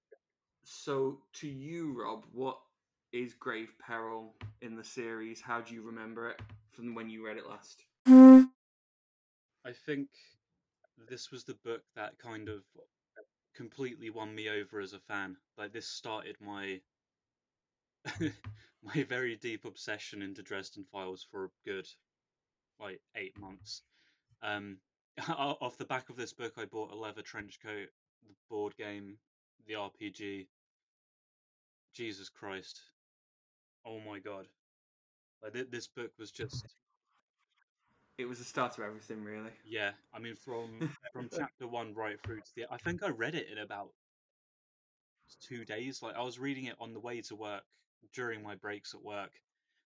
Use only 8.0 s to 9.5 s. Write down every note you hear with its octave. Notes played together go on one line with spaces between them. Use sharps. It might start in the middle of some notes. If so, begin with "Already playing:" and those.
C4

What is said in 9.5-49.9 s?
I think this was the book that kind of completely won me over as a fan. Like this started my my very deep obsession into Dresden Files for a good like eight months. Um, off the back of this book, I bought a leather trench coat, the board game, the RPG. Jesus Christ! Oh my god! Like th- this book was just It was the start of everything, really. yeah. I mean, from from chapter one right through to the. I think I read it in about two days. Like I was reading it on the way to work, during my breaks at work,